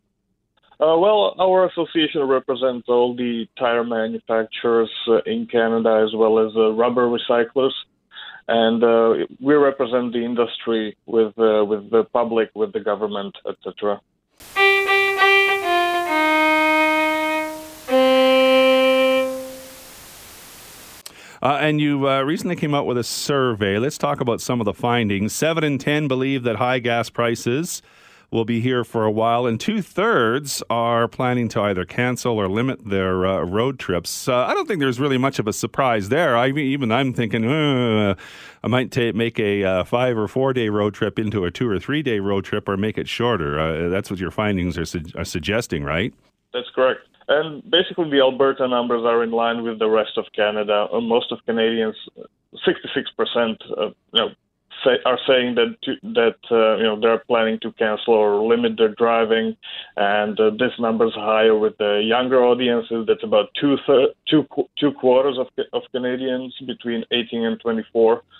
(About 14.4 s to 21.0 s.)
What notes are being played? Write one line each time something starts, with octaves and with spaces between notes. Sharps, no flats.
G4
G4
G4
F4
D#4
C4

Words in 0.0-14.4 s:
Uh, well, our association represents all the tire manufacturers uh, in Canada as well as uh, rubber recyclers and uh, we represent the industry with uh, with the public, with the government, etc.